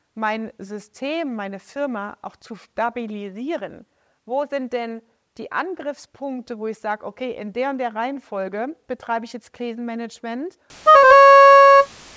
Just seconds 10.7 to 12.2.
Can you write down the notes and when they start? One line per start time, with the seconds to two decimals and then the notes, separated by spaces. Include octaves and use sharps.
10.87 D#5
10.95 C#5
11.03 C5
11.10 C#5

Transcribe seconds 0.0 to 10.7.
mein System, meine Firma auch zu stabilisieren? Wo sind denn die Angriffspunkte, wo ich sage, okay, in der und der Reihenfolge betreibe ich jetzt Krisenmanagement